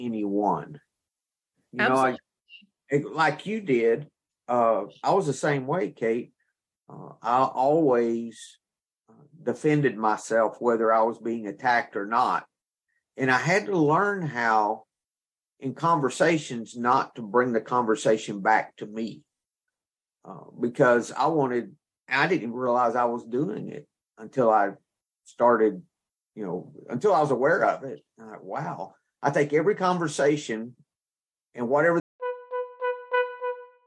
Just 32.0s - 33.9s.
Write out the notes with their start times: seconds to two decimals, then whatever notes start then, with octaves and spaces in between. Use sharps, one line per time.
32.21 B4
32.52 B4
32.81 B4
33.12 B4
33.42 B4